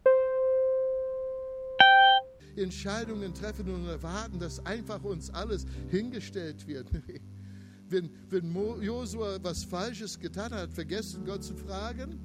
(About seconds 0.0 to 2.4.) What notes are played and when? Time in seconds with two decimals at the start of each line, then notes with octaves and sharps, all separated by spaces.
0.06 C5
1.80 G5